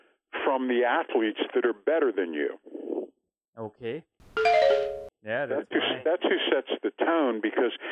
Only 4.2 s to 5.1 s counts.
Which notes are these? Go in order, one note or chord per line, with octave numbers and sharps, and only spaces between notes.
A4
F5
D#5
C#5
G#4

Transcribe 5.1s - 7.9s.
Yeah, that's that's who, that's who sets the tone because